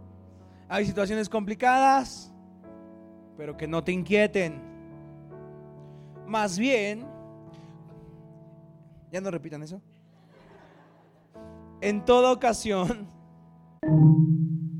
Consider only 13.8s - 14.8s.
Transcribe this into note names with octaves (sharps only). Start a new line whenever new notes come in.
D#4
D#3
E3
C#3
E3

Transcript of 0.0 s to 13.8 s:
Hay situaciones complicadas, pero que no te inquieten. Más bien, ya no repitan eso. En toda ocasión,